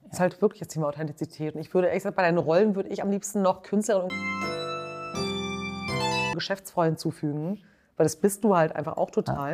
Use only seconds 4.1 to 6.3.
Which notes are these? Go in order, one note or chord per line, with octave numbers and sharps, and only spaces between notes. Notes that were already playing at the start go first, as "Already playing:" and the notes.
Already playing: G2 F3 C4 C6 E6
D3 A3 D4 F4 B4 E6
F2 C3 G3 D6
C2 C3 G3 B3 E4 C6
A5
B5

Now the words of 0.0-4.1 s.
ist halt wirklich das Thema Authentizität. Und ich würde ehrlich gesagt, bei deinen Rollen würde ich am liebsten noch Künstlerin und